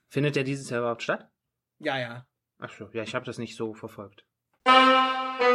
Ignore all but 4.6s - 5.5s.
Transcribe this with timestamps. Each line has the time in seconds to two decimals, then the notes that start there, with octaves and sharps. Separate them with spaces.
4.65 C4
5.39 B3